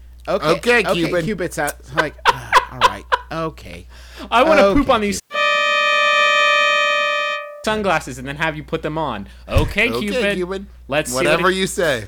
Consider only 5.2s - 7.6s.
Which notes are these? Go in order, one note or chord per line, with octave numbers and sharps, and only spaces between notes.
D5 D#5